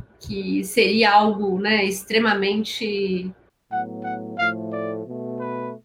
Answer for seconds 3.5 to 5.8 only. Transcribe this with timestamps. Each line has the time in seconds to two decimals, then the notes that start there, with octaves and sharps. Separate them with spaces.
3.71 A2 F#3 B3 F#5
4.04 F#5
4.38 A2 F3 A3 F5
4.72 D5
5.06 B2 A3
5.40 B4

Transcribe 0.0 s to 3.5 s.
que seria algo né, extremamente